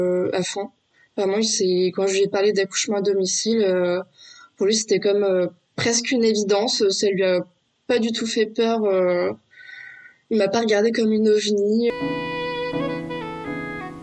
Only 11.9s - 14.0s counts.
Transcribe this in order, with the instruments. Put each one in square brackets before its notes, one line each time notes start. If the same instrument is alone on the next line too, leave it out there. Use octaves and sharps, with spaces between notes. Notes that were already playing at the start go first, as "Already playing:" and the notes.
Already playing: [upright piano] C#3 E3 [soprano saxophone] B4
[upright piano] C#3 E3 B3 D4
[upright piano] C#3 E3 B3 D4 [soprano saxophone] B4
[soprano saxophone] C#5
B4
B4
A4
[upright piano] C#3 E3 B3 D4 [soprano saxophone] G#4
[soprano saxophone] F#4